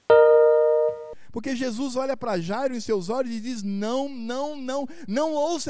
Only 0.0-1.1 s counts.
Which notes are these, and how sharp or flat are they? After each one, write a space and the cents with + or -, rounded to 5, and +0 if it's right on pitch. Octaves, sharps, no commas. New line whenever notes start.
A#4 +0 D#5 -25